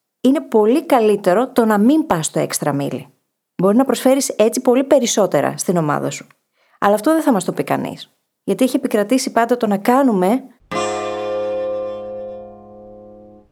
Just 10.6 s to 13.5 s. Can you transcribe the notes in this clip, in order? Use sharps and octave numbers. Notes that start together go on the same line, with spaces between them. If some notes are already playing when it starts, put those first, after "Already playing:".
G#2 F4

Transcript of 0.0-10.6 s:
είναι πολύ καλύτερο το να μην πας στο έξτρα μίλι. Μπορεί να προσφέρεις έτσι πολύ περισσότερα στην ομάδα σου. Αλλά αυτό δεν θα μας το πει κανείς. Γιατί έχει επικρατήσει πάντα το να κάνουμε